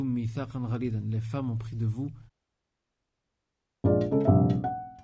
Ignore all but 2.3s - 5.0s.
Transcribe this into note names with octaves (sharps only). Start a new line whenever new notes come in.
A#1 G#3 F4 D5
C#3 G#3 A4
F1 A#1 G3 E5
F#5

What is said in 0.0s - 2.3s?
femmes ont pris de vous